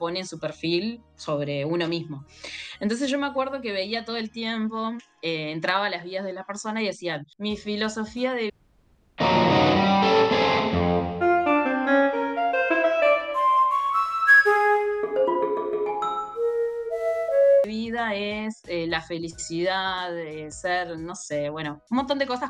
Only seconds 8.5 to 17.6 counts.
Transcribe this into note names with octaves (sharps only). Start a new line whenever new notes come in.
A#2 D#3 F3 F#3 A#3 D#4
G2 C#3 B3 D#4 F#4
G3
C#4 A4
A3 C4 G#4 C5
F2
F4
D4
C4
C#4
A#4
F5
C5
E4
E5
D5
C6
C#6
E6
G#6
G#4
G#4
C5
F4
G#4
G#4
G#4
G#5
E6
A#4
E5
C#5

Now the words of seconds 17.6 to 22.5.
vida es eh, la felicidad, de ser, no sé, bueno, un montón de cosas